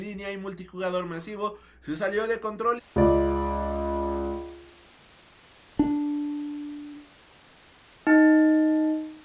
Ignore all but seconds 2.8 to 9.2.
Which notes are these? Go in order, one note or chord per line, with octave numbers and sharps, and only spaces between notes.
C#2 D5
D4
D#4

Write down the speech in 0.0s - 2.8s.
línea y multijugador masivo, se salió de control